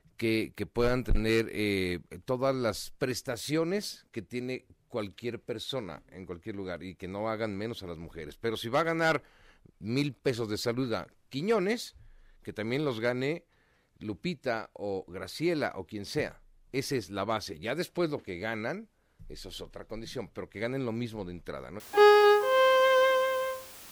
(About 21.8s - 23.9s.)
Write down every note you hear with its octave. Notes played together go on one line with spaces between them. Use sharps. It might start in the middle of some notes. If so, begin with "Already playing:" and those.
G#4
C5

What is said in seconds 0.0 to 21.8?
que, que puedan tener eh, todas las prestaciones que tiene cualquier persona en cualquier lugar y que no hagan menos a las mujeres. Pero si va a ganar mil pesos de salud a Quiñones, que también los gane Lupita o Graciela o quien sea. Esa es la base. Ya después lo que ganan, eso es otra condición, pero que ganen lo mismo de entrada, ¿no?